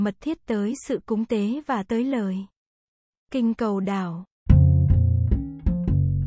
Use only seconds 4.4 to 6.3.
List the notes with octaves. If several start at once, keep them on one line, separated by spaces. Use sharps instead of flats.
F2 C#3
F2 A#2
D#3 C#4
F3
F#1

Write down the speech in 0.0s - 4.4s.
mật thiết tới sự cúng tế và tới lời. Kinh cầu đảo,